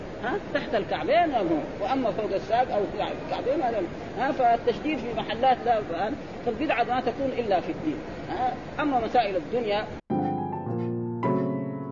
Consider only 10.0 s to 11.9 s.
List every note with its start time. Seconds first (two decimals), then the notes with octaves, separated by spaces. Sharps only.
10.10 G2 D3 F3 G#3 C4 G5
10.19 F#5
10.24 G5
10.38 G#5
10.53 A5
10.66 A#2 F3 A#3
11.23 C#3 F#3 A3 C4 B5